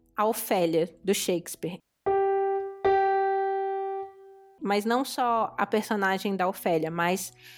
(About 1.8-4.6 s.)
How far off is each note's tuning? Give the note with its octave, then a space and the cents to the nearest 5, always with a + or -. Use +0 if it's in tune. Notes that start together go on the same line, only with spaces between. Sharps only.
G4 -5
G4 -15